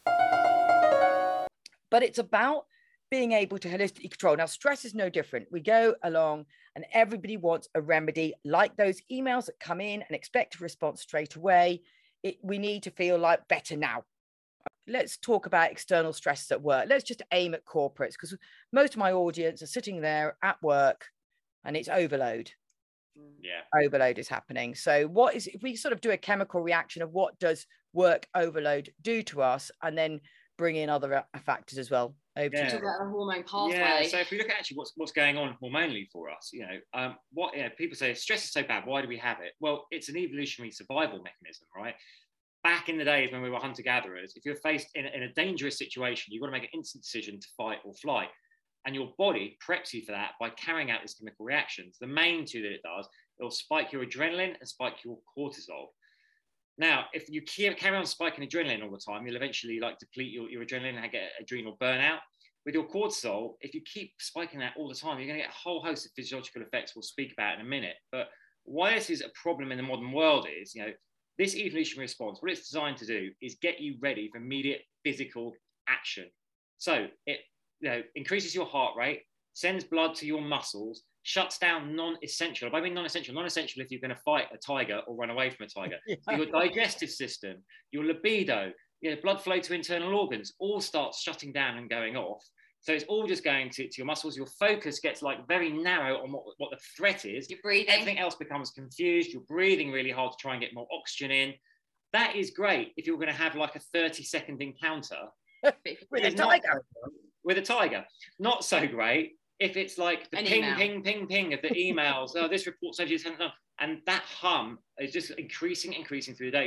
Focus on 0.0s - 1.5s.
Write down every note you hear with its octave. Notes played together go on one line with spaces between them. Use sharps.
F5
F#5
F5
F5
F5
D#5
C#5
F#5